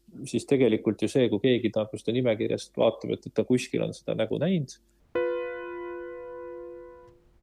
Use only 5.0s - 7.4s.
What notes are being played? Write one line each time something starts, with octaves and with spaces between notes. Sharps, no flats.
F4 B4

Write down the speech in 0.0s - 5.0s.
siis tegelikult ju see, kui keegi seda nimekirjast vaatab, et, et ta kuskil on seda nägu näinud